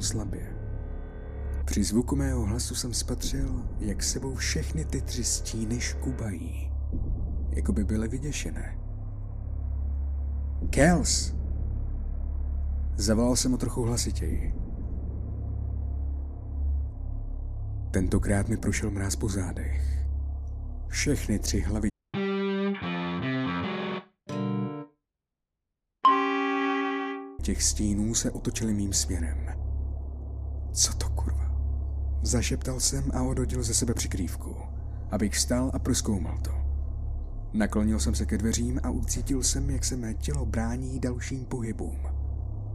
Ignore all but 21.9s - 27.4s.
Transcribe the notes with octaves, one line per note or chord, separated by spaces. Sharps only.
G3
F2 F3
C3
F2
F#3 G#3
B2 D3 G3 A#3
C#4 G4 C6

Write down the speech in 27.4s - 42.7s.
těch stínů se otočily mým směrem. Co to kurva? Zašeptal jsem a odhodil ze sebe přikrývku, abych vstal a proskoumal to. Naklonil jsem se ke dveřím a ucítil jsem, jak se mé tělo brání dalším pohybům.